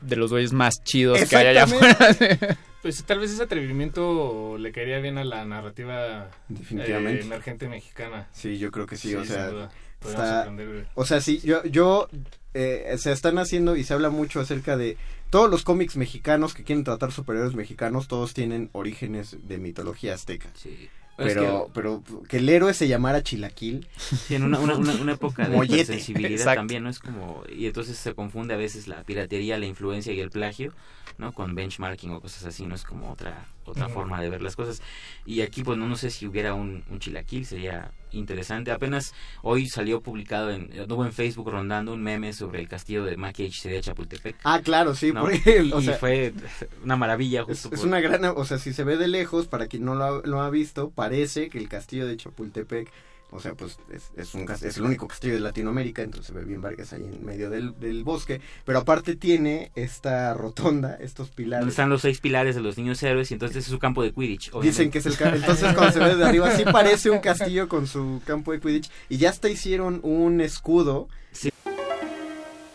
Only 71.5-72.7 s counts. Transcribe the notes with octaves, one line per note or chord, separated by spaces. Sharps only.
G4
C#5
E5
D#4